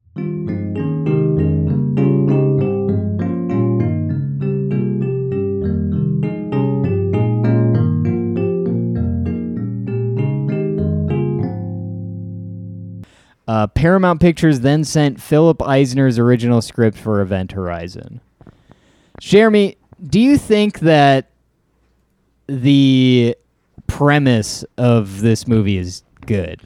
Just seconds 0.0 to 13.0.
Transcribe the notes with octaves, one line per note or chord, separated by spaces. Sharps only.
D#3 G3 C4 F4
G2 F3 G#3 C4 D#4
D#3 A#3 C#4 G#4
C3 D#3 G#3 D#4 G4
F2 D#3 G#3 C#4 G#4
C#3 G3 A#3
C#3 G3 C#4 F4 G#4
C#3 G#3 C4 D#4 G4
G#2 G3 C4 G4
G2 F3 G#3
F3 A#3 C#4 F4
A#2 G3 C#4 F4
G2 D#3 A#3 D#4
C#3 G#3 C4
C#3 G3 C4 G4
C3 G3 A#3 F4 G#4
C3 F3 C4 G4
G2 G3 C#4 G4
F2 D#3 G3 A#3
C3 D#3 G3
F3 G#3 D#4 G#4
C3 G3 C#4 G#4
G2 F3 C4 G4
A#2 G#3 D#4 G#4
A#2 G#3 C#4 F4
G2 D#3 A#3
G#2 F3 A#3 F4
F3 C4 G4
A#2 F3 A#3
F2 C3 G3 A#3
F3 A#3 D#4 G#4
A#2 G3 C#4
A#2 G#3 C4 G4
C#3 G#3 D#4 G#4
D#3 G#3 C4 D#4 G4
F2 D#3 G#3
C#3 G3 A#3 F4 G#4
G#2 F3 C4